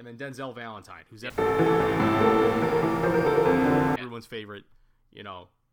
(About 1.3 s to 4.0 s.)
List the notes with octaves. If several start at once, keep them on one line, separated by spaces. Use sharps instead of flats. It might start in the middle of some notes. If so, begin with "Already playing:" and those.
A1 A4
E3
A4
A1
A2
A#3 A4
A#3
E3 A#4
E3
F3 C5
A#4
D3 A4
A#4
F2
D3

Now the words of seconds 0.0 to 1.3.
And then Denzel Valentine, who's Yeah.